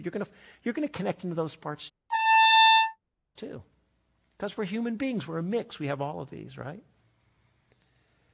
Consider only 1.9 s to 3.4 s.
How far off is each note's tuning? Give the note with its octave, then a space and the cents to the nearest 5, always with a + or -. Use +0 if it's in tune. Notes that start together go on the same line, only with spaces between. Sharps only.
A5 +20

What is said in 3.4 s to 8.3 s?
too. Because we're human beings. We're a mix. We have all of these, right?